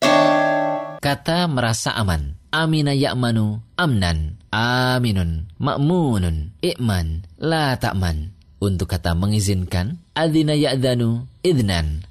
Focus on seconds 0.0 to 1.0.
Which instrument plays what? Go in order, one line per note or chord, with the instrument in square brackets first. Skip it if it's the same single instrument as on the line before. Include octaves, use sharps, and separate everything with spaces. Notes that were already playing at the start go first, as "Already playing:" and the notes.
[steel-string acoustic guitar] D#3 D4 C#5 E5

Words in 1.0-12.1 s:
kata merasa aman. Amina ya'manu amnan aminun ma'munun i'man la ta'man. Untuk kata mengizinkan adzina ya'dhanu idnan